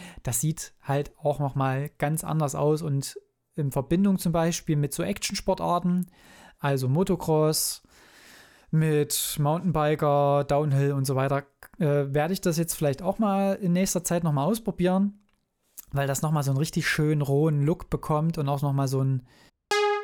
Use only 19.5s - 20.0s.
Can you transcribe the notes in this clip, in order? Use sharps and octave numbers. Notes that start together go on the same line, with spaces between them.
G#4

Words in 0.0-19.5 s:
Das sieht halt auch nochmal ganz anders aus und in Verbindung zum Beispiel mit so Action-Sportarten, also Motocross, mit Mountainbiker, Downhill und so weiter, äh, werde ich das jetzt vielleicht auch mal in nächster Zeit nochmal ausprobieren, weil das nochmal so einen richtig schönen rohen Look bekommt und auch nochmal so ein,